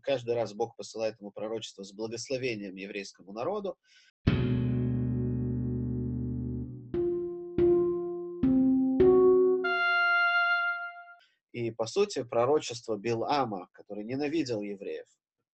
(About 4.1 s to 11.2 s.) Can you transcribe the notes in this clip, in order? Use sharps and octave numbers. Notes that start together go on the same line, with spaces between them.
D2 B2 F#3 G#3
F4
F4
C4
F#4
F5